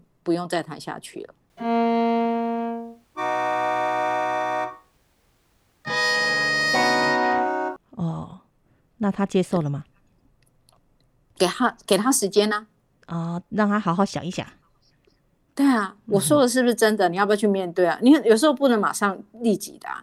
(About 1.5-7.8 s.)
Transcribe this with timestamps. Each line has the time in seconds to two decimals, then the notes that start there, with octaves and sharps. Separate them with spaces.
1.61 A#3
3.17 B2 D#4 F#4 D6
5.87 D2 B4 D#5 G#5
6.74 B3 C#4 D#4 F#4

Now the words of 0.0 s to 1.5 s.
不用再谈下去了。